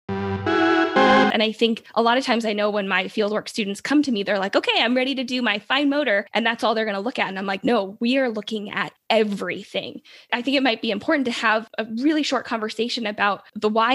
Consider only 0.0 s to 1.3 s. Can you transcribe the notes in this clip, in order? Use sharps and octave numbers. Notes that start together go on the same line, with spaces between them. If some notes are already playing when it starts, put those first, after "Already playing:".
G2
E4 F#4 G#4
G#3 C4 F#4 G#4 C5 G5